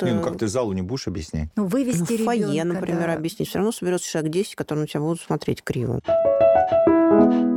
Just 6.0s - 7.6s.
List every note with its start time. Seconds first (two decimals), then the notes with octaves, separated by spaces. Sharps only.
6.08 E5
6.25 C#5
6.41 E5
6.55 F#5
6.72 E5
6.87 E4
7.11 G#3
7.19 B3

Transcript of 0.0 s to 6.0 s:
Не, ну как ты залу не будешь объяснять? Ну, Ну, вывести в фойе, ребенка, например, да. объяснить. Все равно соберется человек 10, которые на тебя будут смотреть криво.